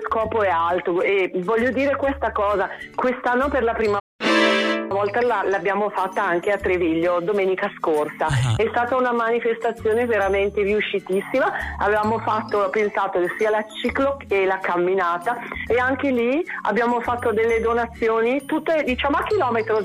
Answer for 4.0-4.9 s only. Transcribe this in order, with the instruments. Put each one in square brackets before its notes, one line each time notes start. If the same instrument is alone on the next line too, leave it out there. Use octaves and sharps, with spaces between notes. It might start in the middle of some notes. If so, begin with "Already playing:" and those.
[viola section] A3 D#4 E4 G4 C5 D5